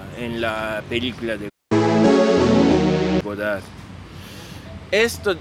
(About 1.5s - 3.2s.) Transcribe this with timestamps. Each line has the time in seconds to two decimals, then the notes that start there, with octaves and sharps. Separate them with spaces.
1.71 A2 E3 A3 E4 G#4
2.04 F#3 A3 C#4 G#4 C#5
2.37 E2 B2 F#3 A3 C#4
2.70 D#2 D#3 F#3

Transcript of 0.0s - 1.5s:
en la película de